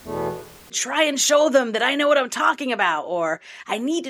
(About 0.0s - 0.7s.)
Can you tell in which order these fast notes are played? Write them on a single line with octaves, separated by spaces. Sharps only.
E2 A3 B2 E3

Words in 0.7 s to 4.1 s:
try and show them that I know what I'm talking about, or I need to